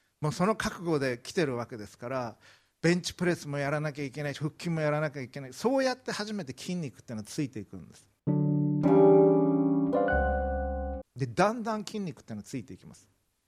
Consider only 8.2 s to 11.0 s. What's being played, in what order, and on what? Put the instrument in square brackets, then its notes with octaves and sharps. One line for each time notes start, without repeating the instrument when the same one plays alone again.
[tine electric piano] D3 F#3 D4
[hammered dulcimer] C#3 G3 [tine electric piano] E3 C#4 D4
[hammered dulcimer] C4 [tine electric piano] B4 D5 F5
[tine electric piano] C#2 F#5 F#6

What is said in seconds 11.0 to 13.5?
でだんだん筋肉っていうのはついていきます。